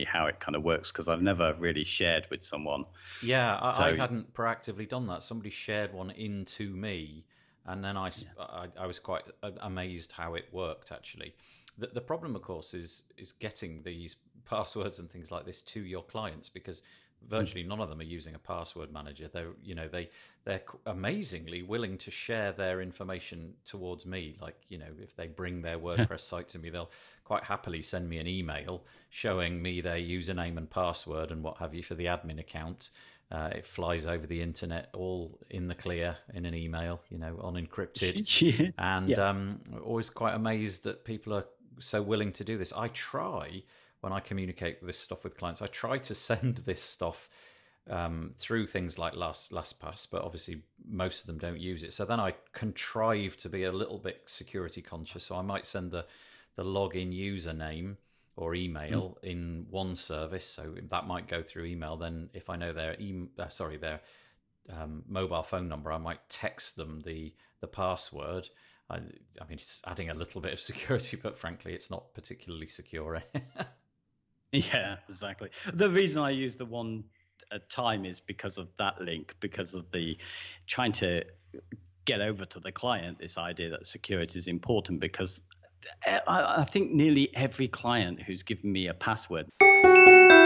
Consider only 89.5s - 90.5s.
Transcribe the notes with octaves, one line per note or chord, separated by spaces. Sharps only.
G4 C#7
F#4
E7
F#4
E4 G6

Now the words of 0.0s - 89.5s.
how it kind of works because I've never really shared with someone. Yeah, I, so, I, hadn't proactively done that. Somebody shared one into me, and then I, yeah. I, I, was quite amazed how it worked actually. The, the problem, of course, is is getting these passwords and things like this to your clients because virtually none of them are using a password manager. They're you know they they're amazingly willing to share their information towards me. Like you know if they bring their wordpress site to me they'll quite happily send me an email showing me their username and password and what have you for the admin account. Uh, it flies over the internet all in the clear in an email you know unencrypted. Yeah. and yeah. um always quite amazed that people are so willing to do this. I try when I communicate this stuff with clients, I try to send this stuff um, through things like Last LastPass, but obviously most of them don't use it. So then I contrive to be a little bit security conscious. So I might send the the login username or email mm. in one service, so that might go through email. Then if I know their e- uh, sorry their um, mobile phone number, I might text them the the password. I, I mean, it's adding a little bit of security, but frankly, it's not particularly secure. Yeah, exactly. The reason I use the one at time is because of that link, because of the trying to get over to the client this idea that security is important because I, think nearly every client who's given me a password